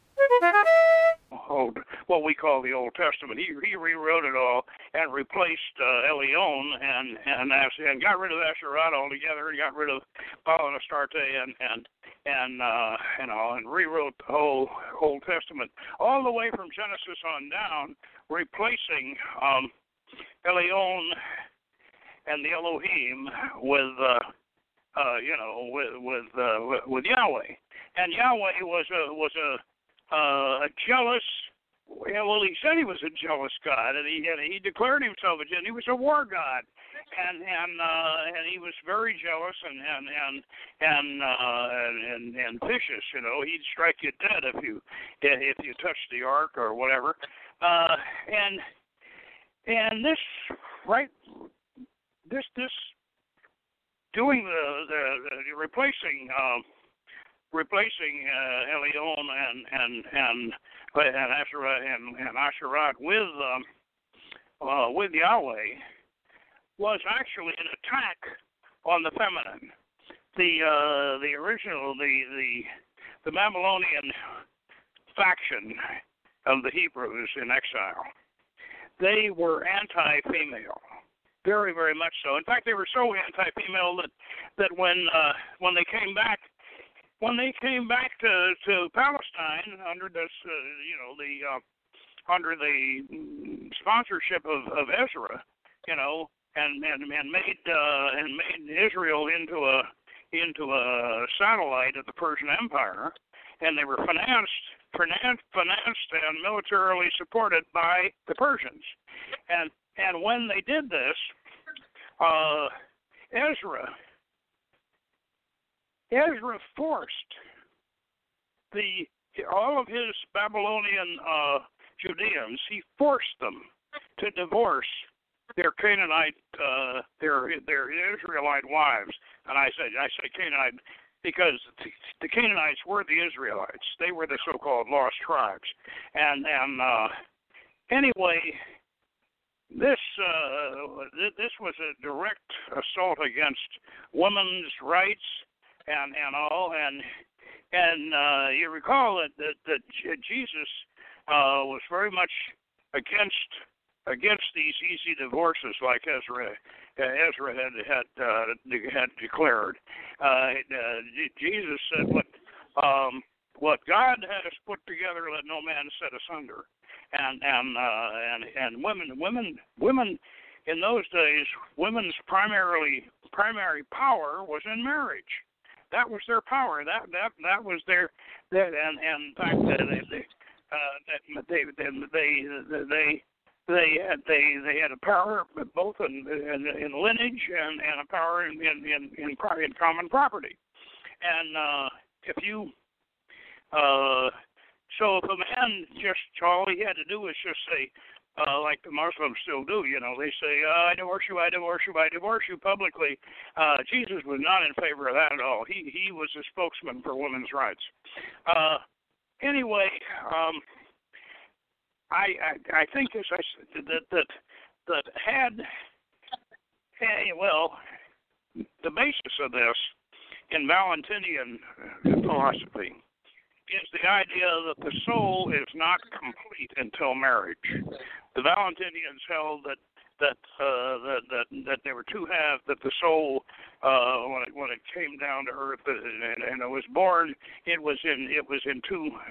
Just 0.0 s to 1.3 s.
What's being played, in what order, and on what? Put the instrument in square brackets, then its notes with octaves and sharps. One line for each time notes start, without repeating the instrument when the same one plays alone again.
[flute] C#5
B4
F4
G#4
E5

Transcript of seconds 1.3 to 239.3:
whole what we call the Old Testament. He he rewrote it all and replaced uh, Elyon and and and got rid of Asherah altogether and got rid of Baal and Astarte and and and uh you know and rewrote the whole Old Testament all the way from Genesis on down replacing um Elyon and the Elohim with uh, uh, you know with with uh, with Yahweh, and Yahweh was a was a uh, a jealous. Well, he said he was a jealous God, and he and he declared himself a jealous. He was a war god, and and uh, and he was very jealous and and and and uh, and, and and vicious. You know, he'd strike you dead if you if you touched the ark or whatever. Uh, and and this right this this doing the the, the replacing um replacing uh Elyon and and and and Asherah and, and Asherat with um uh with Yahweh was actually an attack on the feminine. The uh the original the the the Babylonian faction of the Hebrews in exile they were anti-female, very, very much so. In fact, they were so anti-female that that when uh, when they came back, when they came back to to Palestine under this, uh, you know, the uh, under the sponsorship of of Ezra, you know, and and and made uh, and made Israel into a into a satellite of the Persian Empire, and they were financed financed, and militarily supported by the Persians. And and when they did this, uh, Ezra Ezra forced the all of his Babylonian uh, Judeans. He forced them to divorce their Canaanite, uh, their their Israelite wives, and I say I say Canaanite because the Canaanites were the Israelites. They were the so-called lost tribes. And and uh, anyway, this uh, this was a direct assault against women's rights and and all. And and uh, you recall that that, that Jesus uh, was very much against against these easy divorces like Ezra Ezra had had uh, had declared. Uh, uh, Jesus said, "What um, what God has put together, let no man set asunder." And and uh, and and women women women in those days, women's primarily primary power was in marriage. That was their power. That that that was their that and and in fact they they uh, they they they they they had they they had a power both in in, in lineage and and a power in in in, in, in common property, and uh, if you uh, so if a man just all he had to do was just say. Uh, like the Muslims still do, you know, they say, uh, "I divorce you, I divorce you, I divorce you" publicly. Uh, Jesus was not in favor of that at all. He he was a spokesman for women's rights. Uh, anyway, um, I, I think as I said that that that had hey, well the basis of this in Valentinian philosophy is the idea that the soul is not complete until marriage. The Valentinians held that that uh, that that that there were two halves. That the soul, uh, when it when it came down to earth and, and, and it was born, it was in it was in two